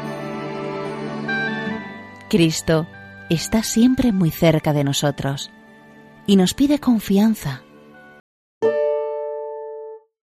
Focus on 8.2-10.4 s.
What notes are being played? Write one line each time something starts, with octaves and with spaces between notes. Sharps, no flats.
A4 D5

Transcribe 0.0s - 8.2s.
Cristo está siempre muy cerca de nosotros y nos pide confianza.